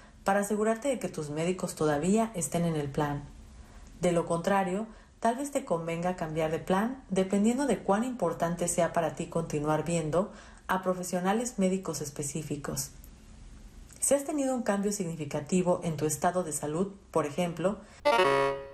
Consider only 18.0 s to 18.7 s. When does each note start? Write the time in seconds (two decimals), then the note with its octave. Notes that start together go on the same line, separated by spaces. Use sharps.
18.05 D4
18.12 A#3
18.18 F#3
18.24 C#3